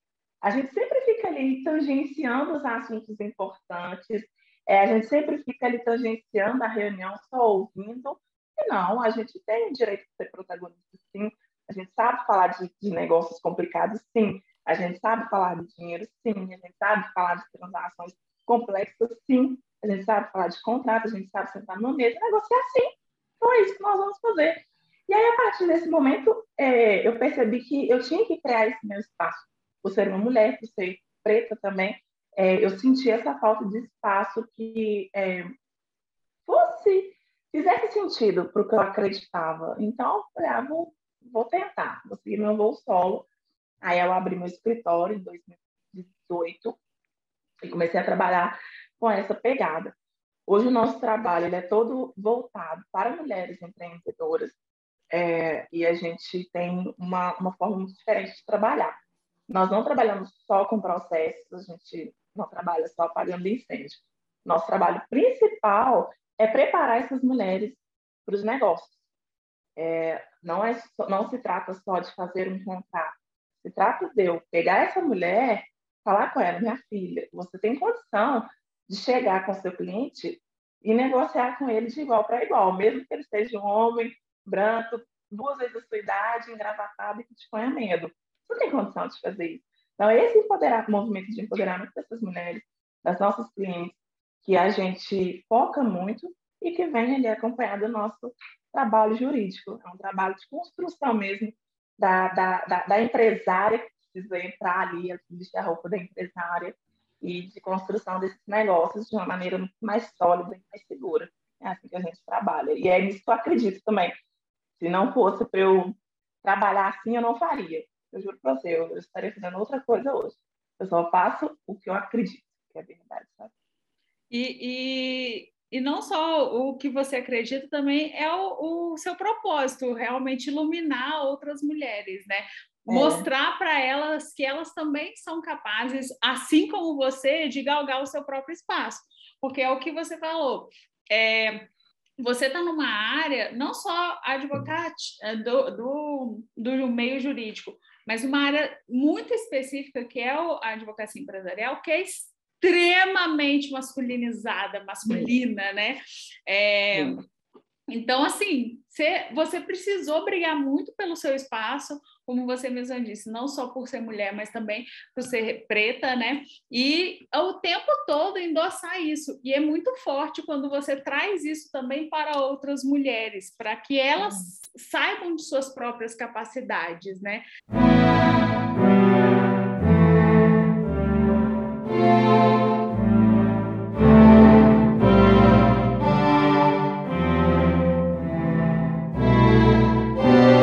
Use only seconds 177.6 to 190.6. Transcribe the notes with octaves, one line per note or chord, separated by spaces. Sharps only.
A1 A2 E3 B3 E4
B2 G3 B3
F2 E3 A3
D2 C3 G3
B2 A3 C4 F4 A4
A1 A2 G3
D2 C3 E3 A3 D4
B1 A2 G3 C4 F4
D3 G3 D4
E2 C3 F3 C4
D2 C3 E3
C2 B2 A3 E4
B2 B3 D4 G4 C5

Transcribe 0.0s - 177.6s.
A gente sempre fica ali tangenciando os assuntos importantes, é, a gente sempre fica ali tangenciando a reunião, só ouvindo, e não, a gente tem o direito de ser protagonista, sim, a gente sabe falar de, de negócios complicados, sim, a gente sabe falar de dinheiro, sim, a gente sabe falar de transações complexas, sim, a gente sabe falar de contrato, a gente sabe sentar no mesa e negociar, sim. Então é isso que nós vamos fazer. E aí, a partir desse momento, é, eu percebi que eu tinha que criar esse meu espaço. Por ser uma mulher, por ser preta também, é, eu senti essa falta de espaço que é, fosse, fizesse sentido para o que eu acreditava. Então, eu falei, ah, vou, vou tentar, vou seguir meu voo solo. Aí eu abri meu escritório em 2018 e comecei a trabalhar com essa pegada. Hoje o nosso trabalho é todo voltado para mulheres empreendedoras, é, e a gente tem uma, uma forma muito diferente de trabalhar. Nós não trabalhamos só com processos, a gente não trabalha só apagando incêndio. Nosso trabalho principal é preparar essas mulheres para os negócios. É, não, é, não se trata só de fazer um contrato, se trata de eu pegar essa mulher, falar com ela, minha filha, você tem condição de chegar com seu cliente e negociar com ele de igual para igual, mesmo que ele seja um homem, branco, duas vezes a sua idade, engravatado e que te ponha medo. Você não tem condição de fazer isso. Então, esse empoderar, movimento de empoderamento dessas mulheres, das nossas clientes, que a gente foca muito e que vem ali acompanhado do nosso trabalho jurídico. É um trabalho de construção mesmo da, da, da, da empresária que precisa entrar ali, vestir a roupa da empresária e de construção desses negócios de uma maneira mais sólida e mais segura. É assim que a gente trabalha. E é nisso que eu acredito também. Se não fosse para eu trabalhar assim, eu não faria. Eu juro para você, eu, estaria fazendo outra coisa hoje. Eu só faço o que eu acredito, que é verdade, sabe? E, e, e não só o que você acredita, também é o, o seu propósito, realmente iluminar outras mulheres, né? É. Mostrar para elas que elas também são capazes, assim como você, de galgar o seu próprio espaço. Porque é o que você falou. É, você está numa área, não só advogate é, do, do, do meio jurídico, mas uma área muito específica que é a advocacia empresarial, que é extremamente masculinizada, masculina, né? É, então, assim, você, você precisou brigar muito pelo seu espaço, como você mesma disse, não só por ser mulher, mas também por ser preta, né? E o tempo todo endossar isso. E é muito forte quando você traz isso também para outras mulheres, para que elas saibam de suas próprias capacidades, né?